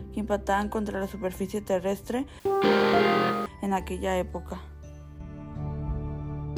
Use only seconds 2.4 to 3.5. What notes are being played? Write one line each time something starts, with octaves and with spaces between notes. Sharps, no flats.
G4
G#3 D4 F4 G4 A#4 C5
G#4 F5